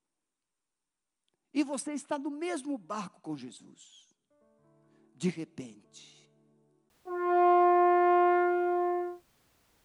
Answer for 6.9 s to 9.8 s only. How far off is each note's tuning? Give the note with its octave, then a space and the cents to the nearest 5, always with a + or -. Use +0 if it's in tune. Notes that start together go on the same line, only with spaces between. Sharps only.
F4 +20